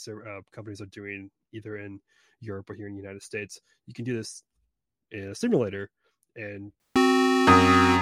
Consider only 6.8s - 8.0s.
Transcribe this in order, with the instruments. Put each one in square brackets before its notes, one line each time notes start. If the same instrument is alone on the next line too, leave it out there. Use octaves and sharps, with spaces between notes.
[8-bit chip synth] C4 F#4
[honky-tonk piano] F#2 D#6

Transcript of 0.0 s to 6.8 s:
uh, companies are doing either in Europe or here in the United States. You can do this in a simulator and